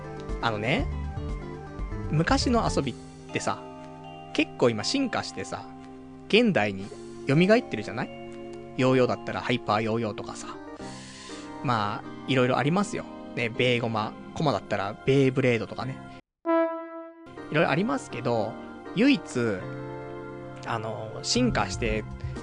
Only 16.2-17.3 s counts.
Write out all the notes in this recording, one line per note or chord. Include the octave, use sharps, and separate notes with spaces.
E4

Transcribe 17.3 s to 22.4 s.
いろいろありますけど、唯一、あの、進化して、